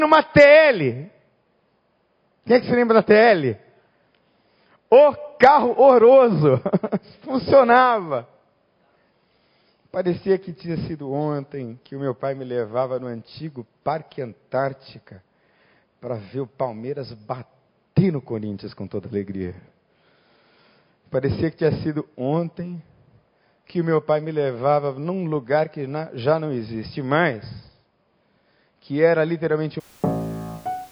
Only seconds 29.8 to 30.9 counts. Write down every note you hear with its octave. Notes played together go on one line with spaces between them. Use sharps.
A1
F#5